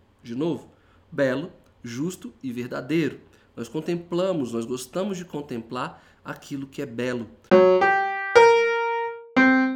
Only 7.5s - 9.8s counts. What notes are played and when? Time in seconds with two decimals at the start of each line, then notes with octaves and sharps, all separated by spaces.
7.51 F#3
7.81 G4
8.36 A#4
9.37 C4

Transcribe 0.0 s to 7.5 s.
De novo, belo, justo e verdadeiro. Nós contemplamos, nós gostamos de contemplar aquilo que é belo.